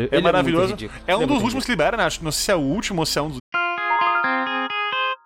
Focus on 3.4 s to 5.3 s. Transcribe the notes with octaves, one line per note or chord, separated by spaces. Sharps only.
F4 F6
G#4
A#5
F4 C6
D#6
F6
C4 G#6
G#4
G#4
C5